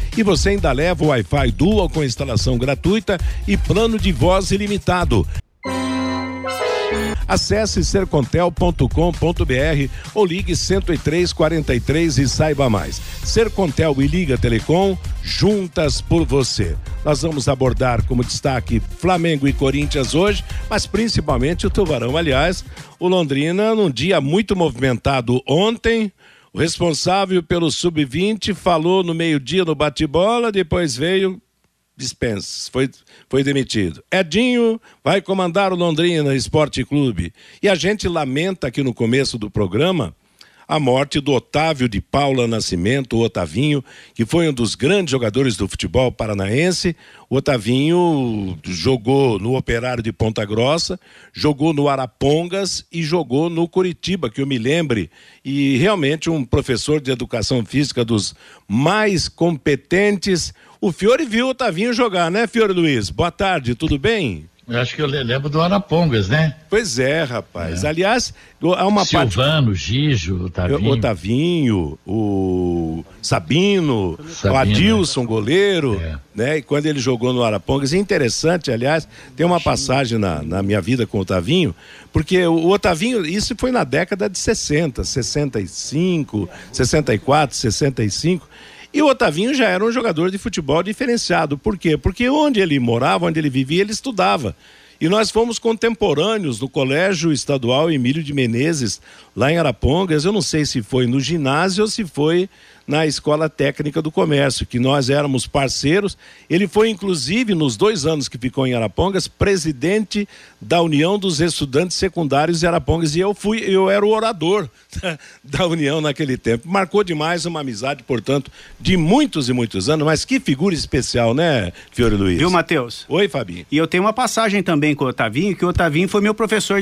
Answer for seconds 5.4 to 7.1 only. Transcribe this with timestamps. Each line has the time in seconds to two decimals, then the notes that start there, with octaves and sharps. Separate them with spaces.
5.63 F#2 C4 B5 C7
6.44 C5 F#5 E6 C7
6.59 G#4 A4 B4 D#5 E5
6.91 C#2 A3 G#4 A6 C#7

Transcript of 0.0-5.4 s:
E você ainda leva o Wi-Fi Dual com instalação gratuita e plano de voz ilimitado.